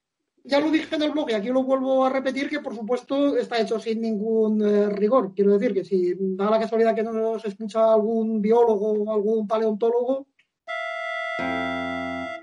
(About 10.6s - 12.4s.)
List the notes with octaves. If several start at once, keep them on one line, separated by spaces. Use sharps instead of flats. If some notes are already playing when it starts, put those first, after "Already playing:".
E5 F5
F2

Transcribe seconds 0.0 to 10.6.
Ya lo dije en el blog y aquí lo vuelvo a repetir que por supuesto está hecho sin ningún eh, rigor. Quiero decir que si da la casualidad que no nos escucha algún biólogo o algún paleontólogo,